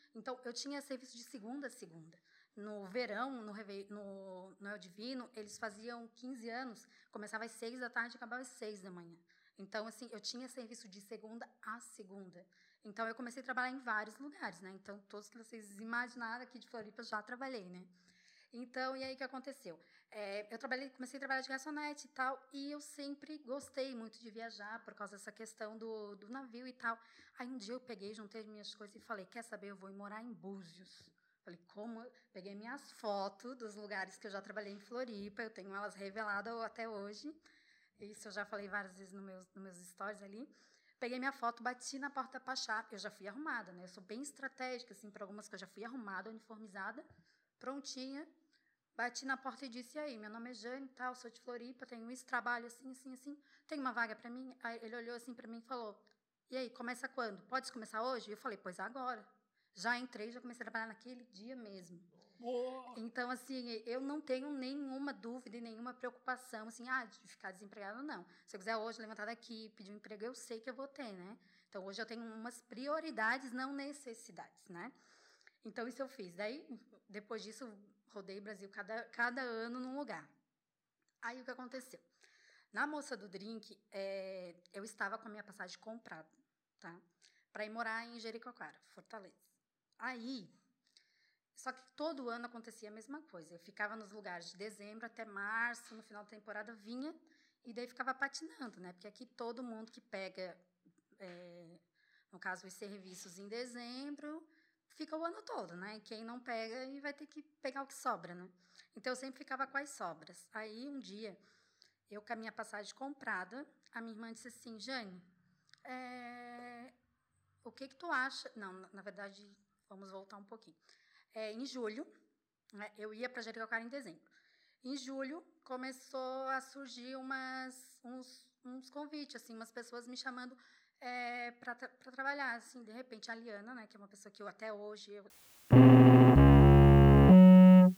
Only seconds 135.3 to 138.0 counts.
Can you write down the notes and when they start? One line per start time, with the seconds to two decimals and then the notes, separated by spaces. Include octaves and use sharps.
135.73 B2 C4
136.36 C#2
137.29 F#3